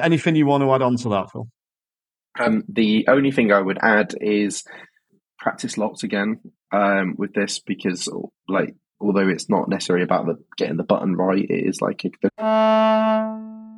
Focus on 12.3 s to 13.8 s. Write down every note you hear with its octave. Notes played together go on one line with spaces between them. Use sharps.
A3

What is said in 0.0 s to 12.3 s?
Anything you want to add on to that, Phil? Um, the only thing I would add is practice lots again um, with this because, like although it's not necessarily about the getting the button right, it is like the